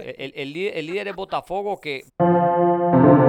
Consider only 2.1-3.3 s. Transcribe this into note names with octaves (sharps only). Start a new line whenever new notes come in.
F3
C3
D3